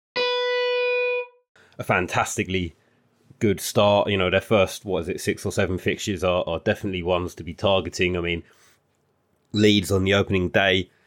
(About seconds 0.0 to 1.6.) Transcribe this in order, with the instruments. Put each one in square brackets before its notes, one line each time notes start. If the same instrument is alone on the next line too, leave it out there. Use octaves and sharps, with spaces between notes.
[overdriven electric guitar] B4